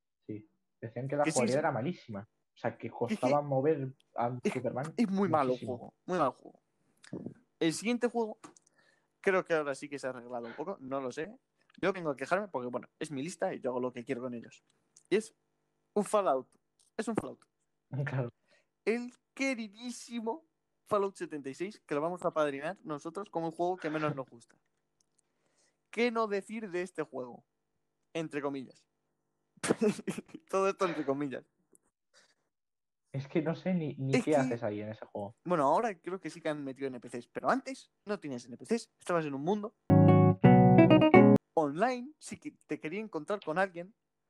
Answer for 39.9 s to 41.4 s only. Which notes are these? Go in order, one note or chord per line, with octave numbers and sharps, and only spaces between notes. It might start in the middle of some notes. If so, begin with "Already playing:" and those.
Already playing: G#2 D#3 F#3 C#4
F#4
C#2 B2 F#3 B3
E4
D#4
D#4
B2 G#3 C#4 F#4